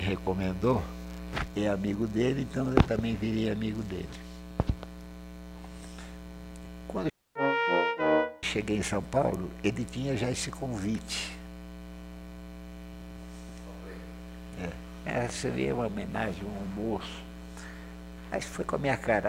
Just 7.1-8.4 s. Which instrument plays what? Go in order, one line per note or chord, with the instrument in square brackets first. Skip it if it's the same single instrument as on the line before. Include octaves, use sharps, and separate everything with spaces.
[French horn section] C#3 [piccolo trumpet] A#4
[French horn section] F2 F3
[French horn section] D#2 D#3 [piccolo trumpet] B4